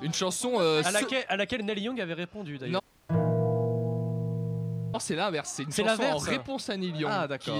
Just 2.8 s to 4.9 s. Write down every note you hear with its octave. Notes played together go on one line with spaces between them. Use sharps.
A#2 E3